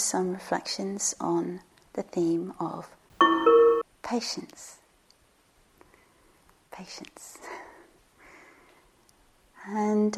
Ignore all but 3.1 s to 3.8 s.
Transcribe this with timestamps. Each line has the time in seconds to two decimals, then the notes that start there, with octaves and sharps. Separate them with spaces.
3.21 E4 C#6
3.46 A#4